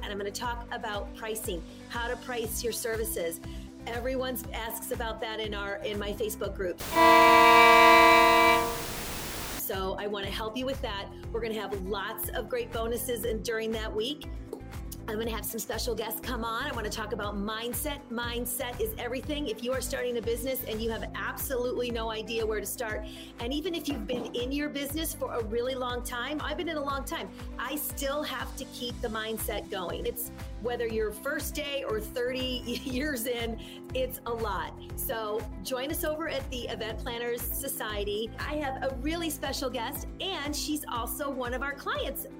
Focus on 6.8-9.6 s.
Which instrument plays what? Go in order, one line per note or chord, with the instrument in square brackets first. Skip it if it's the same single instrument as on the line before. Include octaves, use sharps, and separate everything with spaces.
[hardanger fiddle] A#3 E4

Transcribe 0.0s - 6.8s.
And I'm going to talk about pricing, how to price your services. Everyone asks about that in our in my Facebook group.